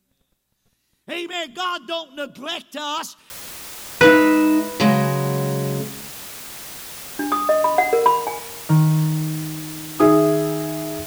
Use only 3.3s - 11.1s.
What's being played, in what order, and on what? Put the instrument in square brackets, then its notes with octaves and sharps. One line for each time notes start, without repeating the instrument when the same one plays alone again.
[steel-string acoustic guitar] G#3 D#4 E5 [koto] B4
[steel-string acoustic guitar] C#3 F#3 G#3
[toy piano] D4
D#6
D#5
B5
F#5
A#4
B5
G#5
[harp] D#3
[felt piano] D#3 G#4 E5 [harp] D#6